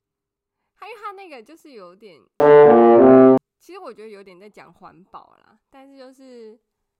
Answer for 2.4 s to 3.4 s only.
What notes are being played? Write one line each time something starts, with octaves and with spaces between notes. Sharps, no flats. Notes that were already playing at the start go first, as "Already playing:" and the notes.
Already playing: D3
A#2
C3